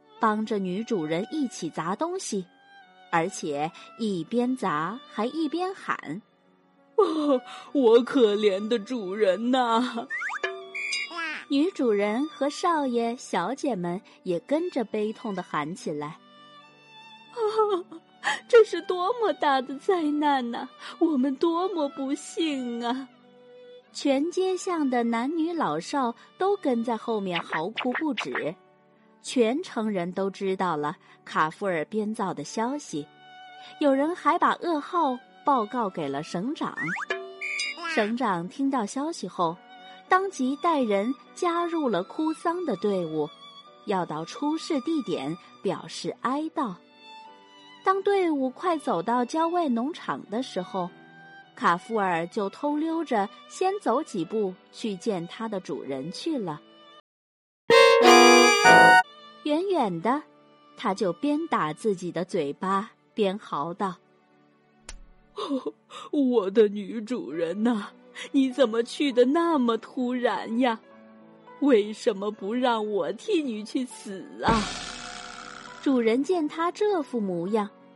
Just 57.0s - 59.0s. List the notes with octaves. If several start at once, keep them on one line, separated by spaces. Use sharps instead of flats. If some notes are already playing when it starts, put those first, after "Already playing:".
A#4 C5 C#5
B3 F4 G#4 D6
A1 E3 F3 F#5 A#5